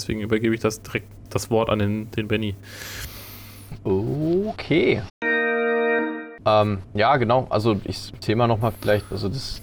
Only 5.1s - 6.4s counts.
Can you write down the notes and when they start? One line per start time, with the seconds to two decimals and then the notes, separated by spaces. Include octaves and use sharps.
5.22 A#3 D#4 A#4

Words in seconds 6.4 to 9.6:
Ähm, ja, genau. Also ich zähle mal nochmal vielleicht, also das,